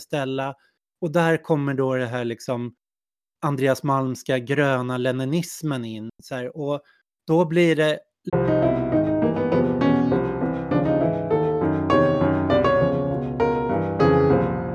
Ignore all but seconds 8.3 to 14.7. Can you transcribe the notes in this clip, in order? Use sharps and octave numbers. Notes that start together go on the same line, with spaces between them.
C2 C3 F3
D#4
C2 B2 E4
G#2 D#3 D#4
D#4
G2 E3 A#3
B3
E2 C3 F3 B3
E2 B2 C#4
C2 C3 F3
C2 C3 E3
D#2 C#3 F3 D4
D#4
G#2 E3 E4
D#2 D#3 A4
F#2 D#3
E2 C3 D#3 C#5
F#2 D#3
C2 B2 D5
C#5
E2 C#3 F3
C#2 B2
C#2 B2 A#4
G2 E3
F2 C#3 E3 G#4
C2 A#2 F3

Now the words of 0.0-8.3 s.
ställa. Och där kommer då det här liksom Andreas Malmska gröna leninismen in. Så här, och då blir det